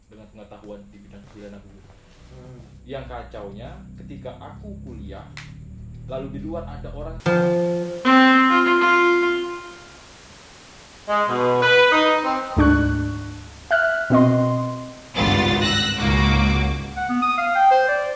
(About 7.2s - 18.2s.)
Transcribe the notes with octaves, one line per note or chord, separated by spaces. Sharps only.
F3
C4
F4
F4
G#3
B2
B4
D#4
C4
D2 G#2 D4 C#6 F#6
E5 F6 F#6
B2 C4 D#5 C6
G#1 C#2 G2 B3 F4 A6
E6 F#6 A#6
C#2 G#2 A#3 F#4 D6
F#5
B3
D#6
F5
G5
C5
D5